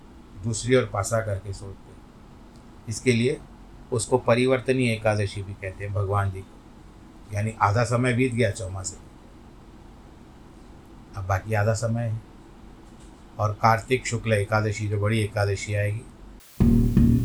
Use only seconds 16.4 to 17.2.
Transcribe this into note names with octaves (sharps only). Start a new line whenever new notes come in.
D#1
D#1